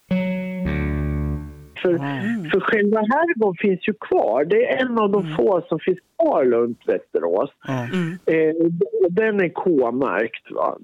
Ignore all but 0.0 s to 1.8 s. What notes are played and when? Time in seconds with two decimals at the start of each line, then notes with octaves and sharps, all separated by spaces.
0.11 F#3
0.65 D2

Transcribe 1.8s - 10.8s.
För, för själva herrgården finns ju kvar. Det är en av de få som finns kvar runt Västerås. Ja. Eh, den är K-märkt va?